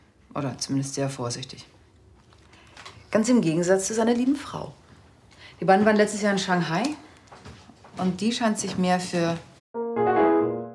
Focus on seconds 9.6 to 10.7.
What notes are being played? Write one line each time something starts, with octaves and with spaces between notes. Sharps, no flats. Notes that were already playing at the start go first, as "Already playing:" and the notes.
A#3
A#2 G#4
F#4
G#3 B3 E4 G#4
A#2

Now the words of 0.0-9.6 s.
Oder zumindest sehr vorsichtig. Ganz im Gegensatz zu seiner lieben Frau. Die beiden waren letztes Jahr in Shanghai. Und die scheint sich mehr für